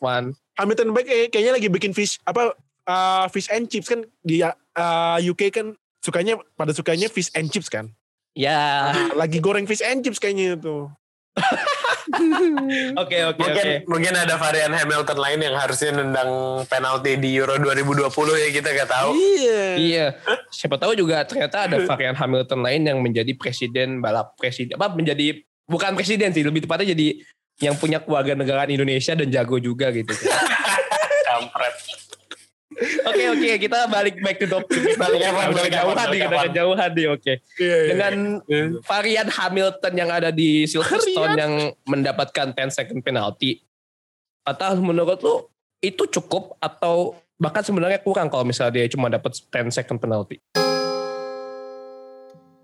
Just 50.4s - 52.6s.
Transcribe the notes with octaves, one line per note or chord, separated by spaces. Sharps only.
C4 G#4 G#5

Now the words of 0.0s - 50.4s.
F1. Hamilton baik kayak- kayaknya lagi bikin fish apa uh, fish and chips kan di uh, UK kan sukanya pada sukanya fish and chips kan. Ya, Nah, lagi goreng fish and chips kayaknya itu. oke oke Mungkin oke. mungkin ada varian Hamilton lain yang harusnya nendang penalti di Euro 2020 ya kita gak tahu. Iya. Iya, siapa tahu juga ternyata ada varian Hamilton lain yang menjadi presiden balap presiden apa menjadi bukan presiden sih lebih tepatnya jadi yang punya keluarga negaraan Indonesia dan jago juga gitu. Kampret. Oke oke kita balik back to topic Balik apa, apa, kejauhan nih, udah apa. kejauhan nih oke. Iya, iya. Dengan varian Hamilton yang ada di Silverstone yang mendapatkan 10 second penalty. Atau menurut lu itu cukup atau bahkan sebenarnya kurang kalau misalnya dia cuma dapat 10 second penalty?